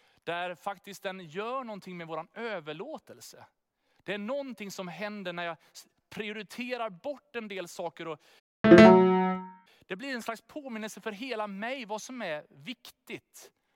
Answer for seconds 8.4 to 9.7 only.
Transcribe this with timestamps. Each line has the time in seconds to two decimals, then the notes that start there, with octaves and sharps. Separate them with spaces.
8.64 A3
8.71 F3
8.78 A3
8.85 F#3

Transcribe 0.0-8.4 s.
där faktiskt den gör någonting med vår överlåtelse. Det är någonting som händer när jag prioriterar bort en del saker och